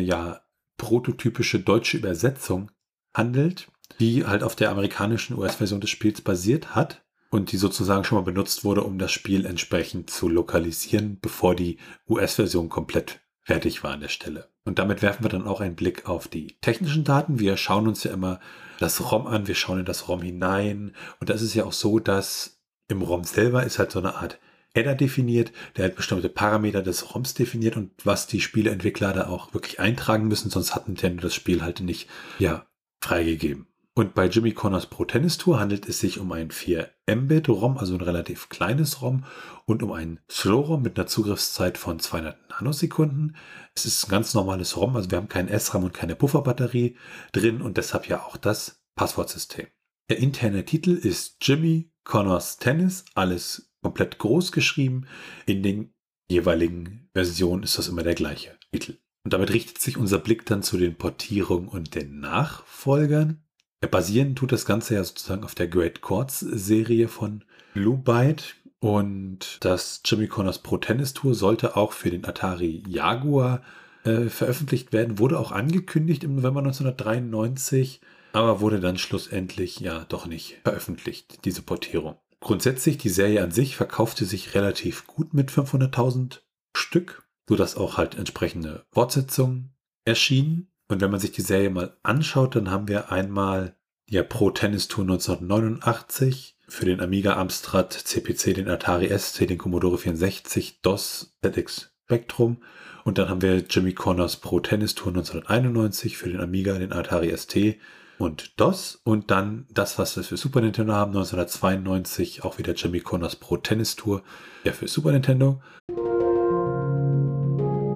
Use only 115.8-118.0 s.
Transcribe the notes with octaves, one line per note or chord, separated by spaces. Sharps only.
F4
A#4
F4
F4 C5
F4
F3
C#3
C#3
C#3
A#3
C#3
F3
G3 G#4
G3